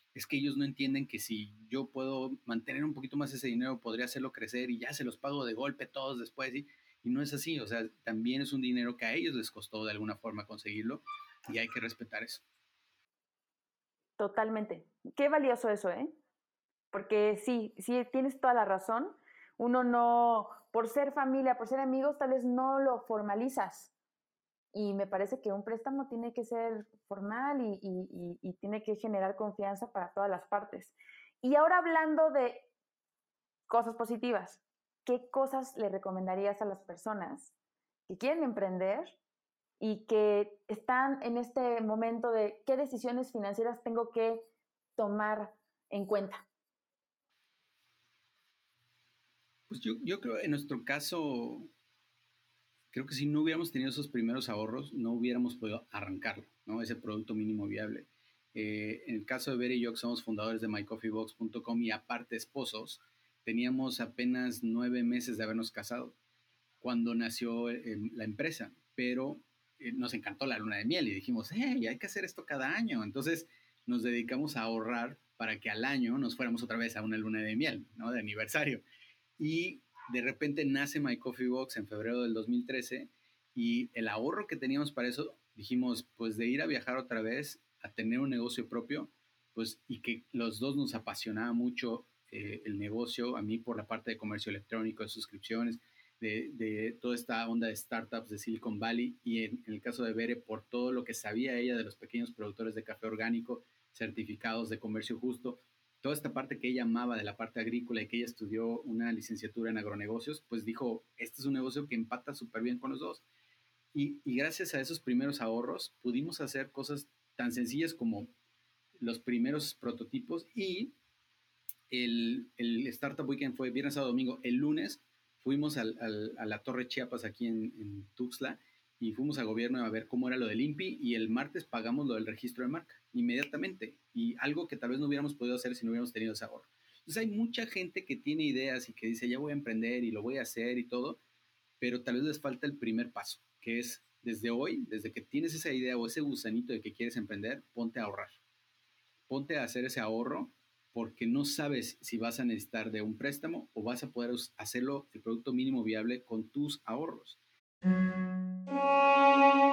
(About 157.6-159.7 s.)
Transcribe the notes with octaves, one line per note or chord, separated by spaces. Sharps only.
F#3
C#4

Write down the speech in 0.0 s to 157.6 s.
es que ellos no entienden que si yo puedo mantener un poquito más ese dinero, podría hacerlo crecer y ya se los pago de golpe todos después. Y, y no es así, o sea, también es un dinero que a ellos les costó de alguna forma conseguirlo y hay que respetar eso. Totalmente. Qué valioso eso, ¿eh? Porque sí, sí, tienes toda la razón. Uno no, por ser familia, por ser amigos, tal vez no lo formalizas y me parece que un préstamo tiene que ser formal y, tiene que generar confianza para todas las partes. Y ahora hablando de cosas positivas, ¿qué cosas le recomendarías a las personas que quieren emprender y que están en este momento de qué decisiones financieras tengo que tomar en cuenta? Pues yo, yo creo en nuestro caso creo que si no hubiéramos tenido esos primeros ahorros, no hubiéramos podido arrancarlo, ¿no? Ese producto mínimo viable. Eh, en el caso de Ver y yo, que somos fundadores de mycoffeebox.com y aparte esposos, teníamos apenas nueve meses de habernos casado cuando nació eh, la empresa, pero eh, nos encantó la luna de miel y dijimos, hey, hay que hacer esto cada año. Entonces nos dedicamos a ahorrar para que al año nos fuéramos otra vez a una luna de miel, ¿no? De aniversario. Y de repente nace My Coffee Box en febrero del 2013 y el ahorro que teníamos para eso, dijimos, pues de ir a viajar otra vez, a tener un negocio propio, pues y que los dos nos apasionaba mucho eh, el negocio, a mí por la parte de comercio electrónico, de suscripciones, de, toda esta onda de startups de Silicon Valley y en, el caso de Bere por todo lo que sabía ella de los pequeños productores de café orgánico, certificados de comercio justo, toda esta parte que ella amaba de la parte agrícola y que ella estudió una licenciatura en agronegocios, pues dijo, este es un negocio que empata súper bien con los dos. Y, gracias a esos primeros ahorros pudimos hacer cosas tan sencillas como los primeros prototipos y el, el Startup Weekend fue viernes a domingo. El lunes fuimos a la Torre Chiapas aquí en, Tuxtla y fuimos a gobierno a ver cómo era lo del INPI y el martes pagamos lo del registro de marca inmediatamente y algo que tal vez no hubiéramos podido hacer si no hubiéramos tenido ese ahorro. Entonces hay mucha gente que tiene ideas y que dice ya voy a emprender y lo voy a hacer y todo, pero tal vez les falta el primer paso, que es desde hoy, desde que tienes esa idea o ese gusanito de que quieres emprender, ponte a ahorrar. Ponte a hacer ese ahorro porque no sabes si vas a necesitar de un préstamo o vas a poder hacerlo el producto mínimo viable con tus ahorros.